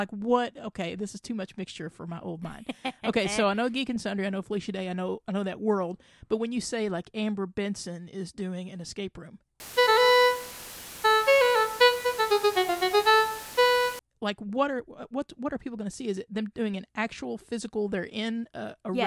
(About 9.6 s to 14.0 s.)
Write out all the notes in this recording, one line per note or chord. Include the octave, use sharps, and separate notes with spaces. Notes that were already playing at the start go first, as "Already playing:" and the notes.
B4
A4
B4
A4
C#5
B4
A4
B4
B4
A4
G#4
G#4
F#4
F4
F#4
G#4
A4
B4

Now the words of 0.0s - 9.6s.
Like, what? Okay, this is too much mixture for my old mind. Okay, so I know Geek and Sundry, I know Felicia Day, I know I know that world. But when you say like Amber Benson is doing an escape room,